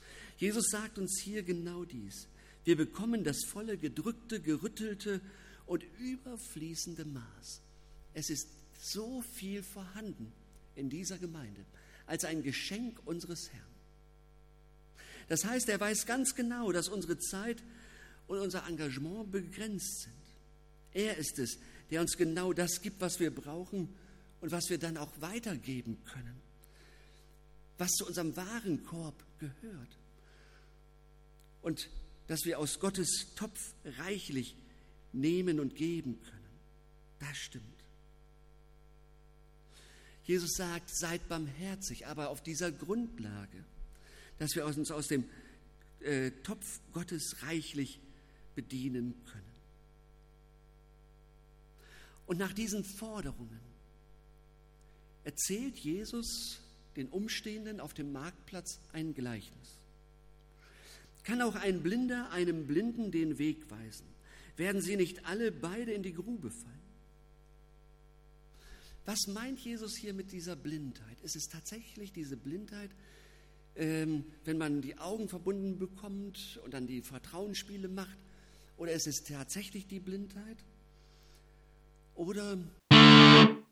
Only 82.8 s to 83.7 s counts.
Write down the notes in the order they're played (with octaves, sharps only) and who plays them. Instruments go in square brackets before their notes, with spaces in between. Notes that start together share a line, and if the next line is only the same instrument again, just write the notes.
[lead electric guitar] D3 A3